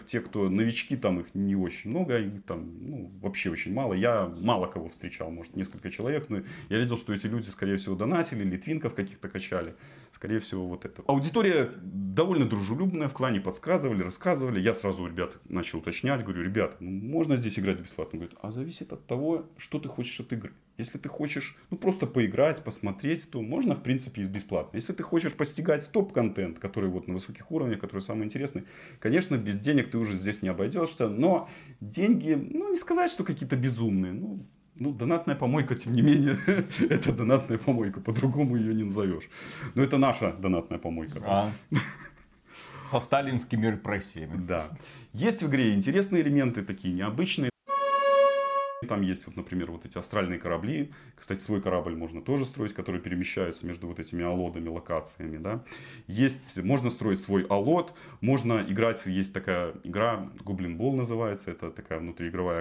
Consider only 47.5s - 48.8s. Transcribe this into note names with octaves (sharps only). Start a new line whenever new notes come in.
C#5 C#6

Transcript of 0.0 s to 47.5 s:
Те, кто новички, там их не очень много, их там, ну, вообще очень мало. Я мало кого встречал, может, несколько несколько человек, но я видел, что эти люди, скорее всего, донатили, литвинков каких-то качали. Скорее всего, вот это. Аудитория довольно дружелюбная, в клане подсказывали, рассказывали. Я сразу ребят начал уточнять, говорю, ребят, ну, можно здесь играть бесплатно? Говорит, а зависит от того, что ты хочешь от игры. Если ты хочешь ну, просто поиграть, посмотреть, то можно, в принципе, бесплатно. Если ты хочешь постигать топ-контент, который вот на высоких уровнях, который самый интересный, конечно, без денег ты уже здесь не обойдешься, но деньги, ну, не сказать, что какие-то безумные, ну, ну, донатная помойка, тем не менее, это донатная помойка, по-другому ее не назовешь. Но это наша донатная помойка. А со сталинскими репрессиями. Да. Есть в игре интересные элементы, такие необычные.